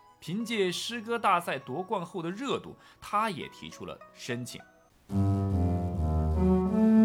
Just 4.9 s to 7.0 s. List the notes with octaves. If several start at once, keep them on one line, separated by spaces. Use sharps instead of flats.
G2
F2
D#2
F#3
A3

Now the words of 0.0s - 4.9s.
凭借诗歌大赛夺冠后的热度，他也提出了申请，